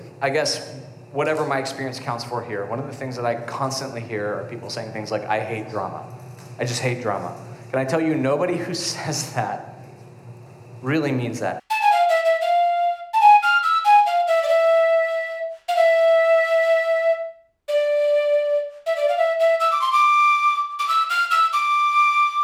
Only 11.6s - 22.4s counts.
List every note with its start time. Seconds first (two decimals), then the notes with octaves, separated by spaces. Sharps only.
11.70 A5
11.82 G#5
11.92 F5
12.09 E5
12.25 E5
12.41 F5
13.13 A5
13.21 G#5
13.43 F6
13.63 E6
13.85 G#5
14.06 F5
14.27 E5
14.43 D5
14.48 E5
15.68 F5
15.77 E5
17.68 D5
18.86 E5
18.97 D5
19.09 F5
19.18 E5
19.40 E5
19.60 E6
19.72 D6
19.81 C6
19.93 D6
20.79 D6
20.88 E6
21.10 F6
21.31 E6
21.53 D6